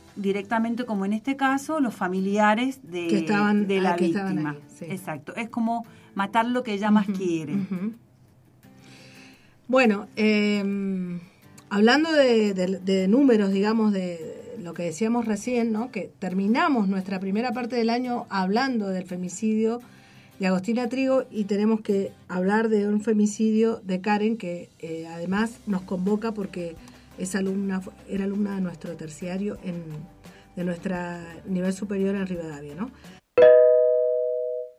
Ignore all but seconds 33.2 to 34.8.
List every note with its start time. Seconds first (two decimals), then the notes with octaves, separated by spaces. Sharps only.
33.38 B4 D#5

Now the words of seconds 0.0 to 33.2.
directamente, como en este caso, los familiares de, de la víctima. Exacto, es como matar lo que ella más quiere. Bueno, em, hablando de, números, digamos, de lo que decíamos recién, ¿no? que terminamos nuestra primera parte del año hablando del femicidio de Agostina Trigo y tenemos que hablar de un femicidio de Karen que eh, además nos convoca porque es alumna, era alumna de nuestro terciario en, de nuestro nivel superior en Rivadavia, ¿no?